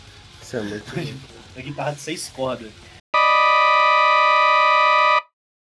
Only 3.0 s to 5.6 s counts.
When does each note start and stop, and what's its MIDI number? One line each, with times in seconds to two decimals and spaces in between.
3.14 5.18 74
3.14 5.18 75
3.14 5.18 83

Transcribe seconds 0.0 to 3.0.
Isso é muito A guitarra de seis cordas.